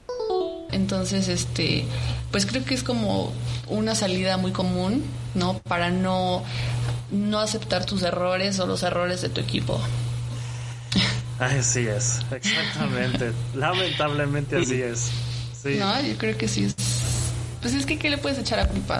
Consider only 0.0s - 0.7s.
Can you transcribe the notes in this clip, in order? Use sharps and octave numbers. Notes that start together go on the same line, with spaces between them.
B4
A4
F#4
E4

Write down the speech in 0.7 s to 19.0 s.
Entonces, este, pues creo que es como una salida muy común, ¿no? Para no, no aceptar tus errores o los errores de tu equipo. Así es, exactamente. Lamentablemente así es. Sí. No, yo creo que sí es pues es que ¿qué le puedes echar a culpa?